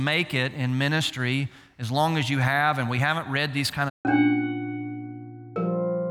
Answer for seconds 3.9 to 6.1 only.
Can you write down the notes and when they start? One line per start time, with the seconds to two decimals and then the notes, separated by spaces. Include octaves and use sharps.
4.05 A#2 C#4 D4 F#5
5.56 F3 G3 F4 A#4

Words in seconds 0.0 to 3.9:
make it in ministry as long as you have, and we haven't read these kind